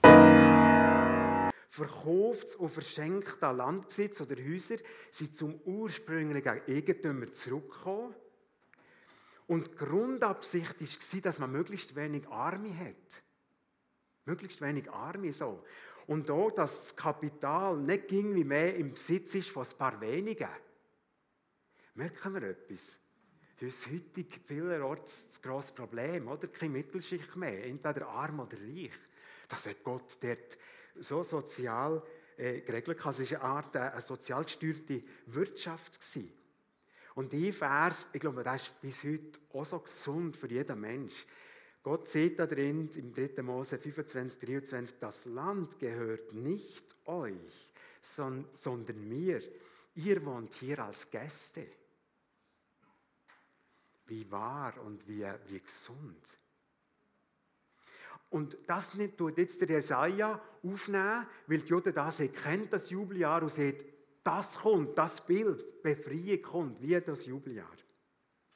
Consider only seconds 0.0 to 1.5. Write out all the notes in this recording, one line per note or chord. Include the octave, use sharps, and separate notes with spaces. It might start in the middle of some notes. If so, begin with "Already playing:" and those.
F#2 D#3 A#3 B4 D#5